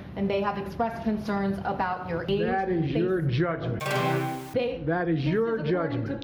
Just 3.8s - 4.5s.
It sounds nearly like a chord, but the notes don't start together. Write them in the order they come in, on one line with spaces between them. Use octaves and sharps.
D#3 G3 C3 E3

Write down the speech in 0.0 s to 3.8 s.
and they have expressed concerns about your age. That is They- your judgment.